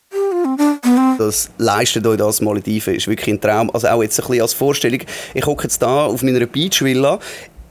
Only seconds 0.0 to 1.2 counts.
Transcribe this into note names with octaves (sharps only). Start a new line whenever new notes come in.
G4
F4
C4
D4
B3
C4